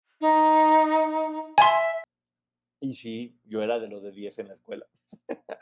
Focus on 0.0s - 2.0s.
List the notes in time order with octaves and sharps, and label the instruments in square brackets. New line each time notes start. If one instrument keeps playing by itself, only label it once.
[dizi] D#4
[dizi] E5 [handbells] G#5 C6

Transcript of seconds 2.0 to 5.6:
Y sí, yo era de los de 10 en la escuela.